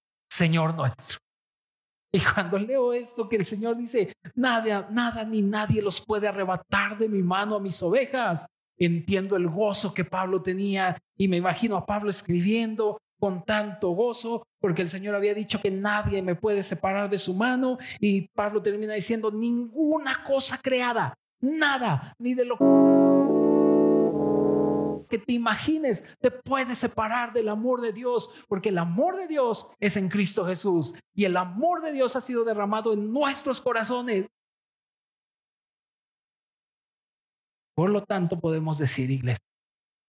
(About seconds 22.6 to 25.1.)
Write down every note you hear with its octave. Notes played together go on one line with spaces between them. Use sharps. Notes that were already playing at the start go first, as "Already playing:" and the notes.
Already playing: C#3 F#3 C#4 E4
E3 A3 D4 F#4
E2 D3 G#3